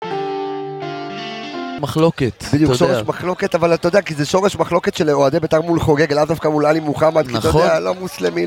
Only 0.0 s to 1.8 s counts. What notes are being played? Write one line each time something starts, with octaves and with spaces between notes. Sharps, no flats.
F3 A4
D3 G4
D3 F4
G3
A3
D4
C4 F4